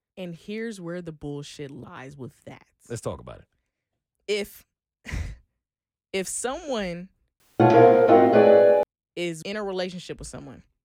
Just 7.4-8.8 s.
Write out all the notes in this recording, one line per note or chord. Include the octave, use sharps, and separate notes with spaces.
B2 F4 C#5 F#5
A#3 B3 A#4 C5 F5
G#2 C4 F4 F#4 D#5 F5
G#4 B4 C#5 D5 G#5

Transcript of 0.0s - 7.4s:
And here's where the bullshit lies with that. Let's talk about it. if if someone